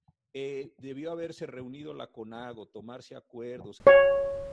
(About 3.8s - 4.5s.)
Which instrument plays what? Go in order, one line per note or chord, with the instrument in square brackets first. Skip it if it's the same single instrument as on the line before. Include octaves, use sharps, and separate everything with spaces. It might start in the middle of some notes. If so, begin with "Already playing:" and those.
[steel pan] C#5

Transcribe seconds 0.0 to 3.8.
Eh, ¿Debió haberse reunido la CONAGO, tomarse acuerdos,